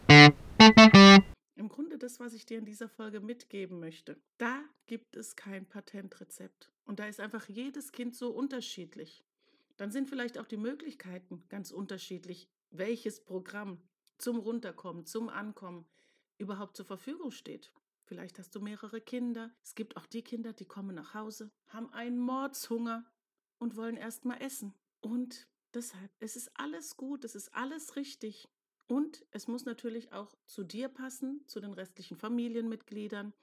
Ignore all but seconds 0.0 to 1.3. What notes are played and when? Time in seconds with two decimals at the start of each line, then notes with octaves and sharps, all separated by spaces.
0.10 D3
0.60 A3
0.78 A3
0.94 G3